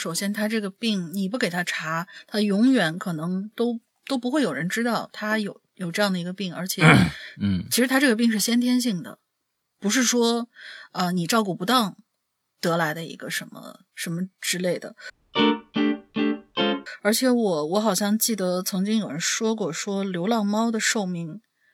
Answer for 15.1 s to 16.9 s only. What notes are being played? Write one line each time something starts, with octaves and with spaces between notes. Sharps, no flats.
A3 D4 F#4 A#4 D5
A3 D4 G4
A3 D4 G4
G#3 C#4 F4 A4 C5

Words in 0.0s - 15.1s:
首先，他这个病你不给他查，他永远可能都都不会有人知道他有有这样的一个病，而且，嗯，其实他这个病是先天性的，不是说，呃，你照顾不当得来的一个什么什么之类的。